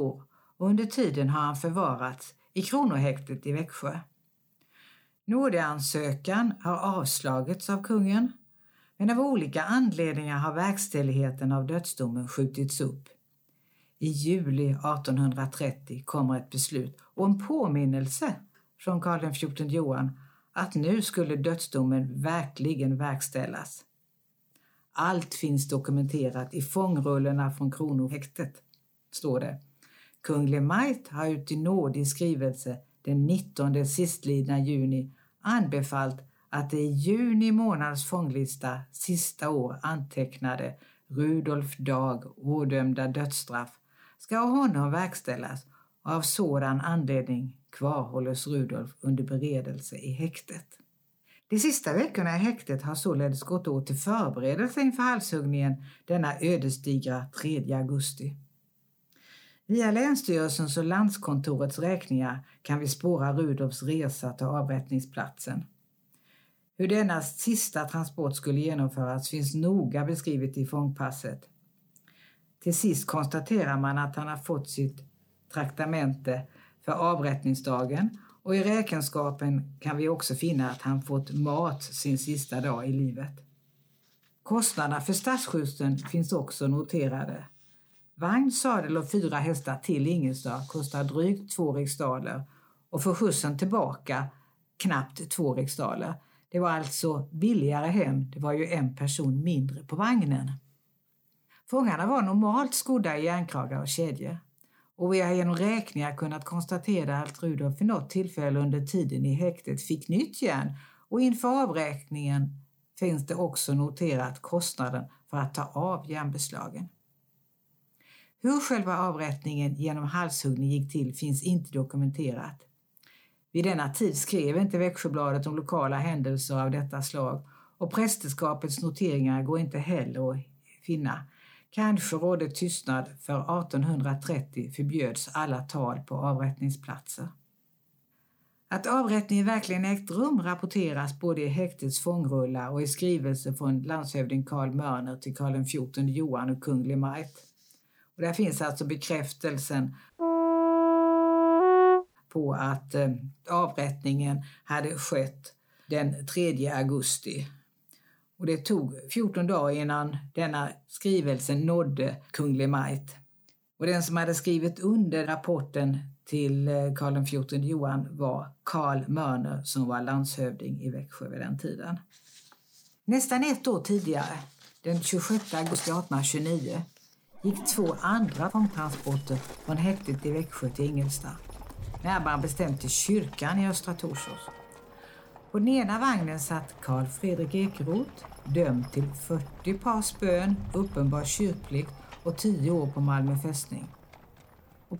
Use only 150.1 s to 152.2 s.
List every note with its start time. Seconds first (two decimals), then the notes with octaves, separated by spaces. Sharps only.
150.21 E4
151.60 F#4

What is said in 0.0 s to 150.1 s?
år och under tiden har han förvarats i kronohäktet i Växjö. Nådeansökan har avslagits av kungen men av olika anledningar har verkställigheten av dödsdomen skjutits upp. I juli 1830 kommer ett beslut och en påminnelse från Karl XIV Johan att nu skulle dödsdomen verkligen verkställas. Allt finns dokumenterat i fångrullorna från kronohäktet, står det. Kunglig Majt har ut i nådig skrivelse den 19 sistlidna juni anbefallt att det i juni månads fånglista sista år antecknade Rudolf Dag ådömda dödsstraff ska av honom verkställas och av sådan anledning kvarhålles Rudolf under beredelse i häktet. De sista veckorna i häktet har således gått åt till förberedelse inför halshuggningen denna ödesdigra 3 augusti. Via Länsstyrelsens och Landskontorets räkningar kan vi spåra Rudolfs resa till avrättningsplatsen. Hur denna sista transport skulle genomföras finns noga beskrivet i fångpasset. Till sist konstaterar man att han har fått sitt traktamente för avrättningsdagen och i räkenskapen kan vi också finna att han fått mat sin sista dag i livet. Kostnaderna för stadsskjutsen finns också noterade. Vagn, sadel och fyra hästar till Ingelstad kostar drygt två riksdaler och för skjutsen tillbaka knappt två riksdaler. Det var alltså billigare hem, det var ju en person mindre på vagnen. Fångarna var normalt skodda i järnkragar och kedjor. Och vi har genom räkningar kunnat konstatera att Rudolf vid något tillfälle under tiden i häktet fick nytt järn och inför avräkningen finns det också noterat kostnaden för att ta av järnbeslagen. Hur själva avrättningen genom halshuggning gick till finns inte dokumenterat. Vid denna tid skrev inte Växjöbladet om lokala händelser av detta slag och prästerskapets noteringar går inte heller att finna. Kanske rådde tystnad för 1830 förbjöds alla tal på avrättningsplatser. Att avrättningen verkligen ägt rum rapporteras både i häktets fångrullar och i skrivelser från landshövding Karl Mörner till Karl XIV Johan och kunglig Majt. Och där finns alltså bekräftelsen